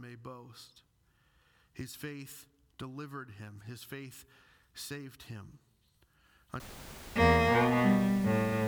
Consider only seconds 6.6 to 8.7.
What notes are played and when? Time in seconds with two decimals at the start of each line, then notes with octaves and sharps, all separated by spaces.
7.16 E2 A#3
7.51 B2
7.82 G3
8.24 A2